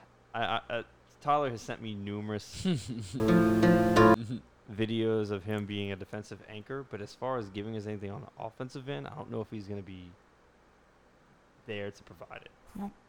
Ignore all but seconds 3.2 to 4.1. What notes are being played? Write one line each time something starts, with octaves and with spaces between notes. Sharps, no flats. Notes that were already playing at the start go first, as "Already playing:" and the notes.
Already playing: A2
F3
F3
A2 F4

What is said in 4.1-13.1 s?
videos of him being a defensive anchor, but as far as giving us anything on the offensive end, I don't know if he's going to be there to provide it.